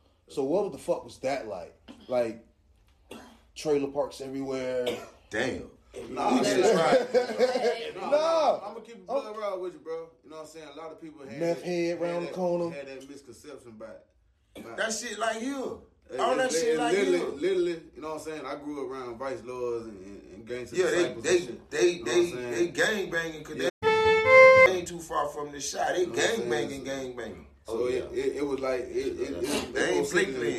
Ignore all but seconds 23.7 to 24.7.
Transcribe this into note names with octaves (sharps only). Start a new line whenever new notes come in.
A4
C5